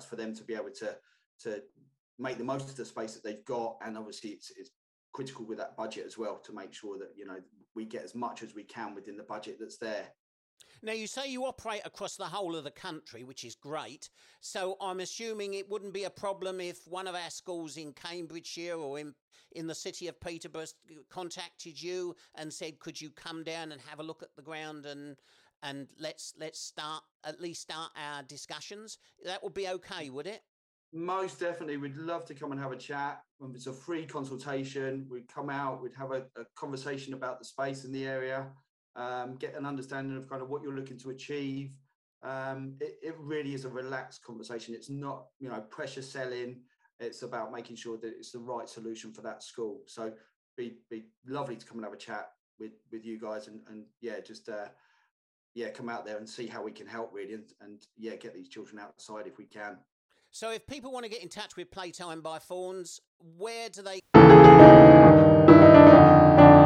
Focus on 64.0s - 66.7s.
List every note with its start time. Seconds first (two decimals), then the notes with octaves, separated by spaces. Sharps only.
64.14 D#2 C#3 E3 A4
64.30 G#4
64.44 G#4
64.59 D#2 C#3 E3 D#4
65.03 G2 D#3
65.48 G2 D#3 E4
65.62 D#4
65.74 D4
65.87 D#4
65.93 F2 D3
66.38 F2 D3 D4